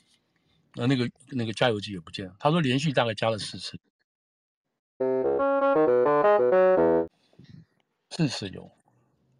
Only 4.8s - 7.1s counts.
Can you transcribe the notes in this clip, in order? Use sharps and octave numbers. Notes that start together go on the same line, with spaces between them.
C3
C#2
C#4
C#4
D#3
B2
D3
G#3
B2
F#3
E2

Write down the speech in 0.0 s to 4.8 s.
那那个那个加油机也不见了。他说连续大概加了四次，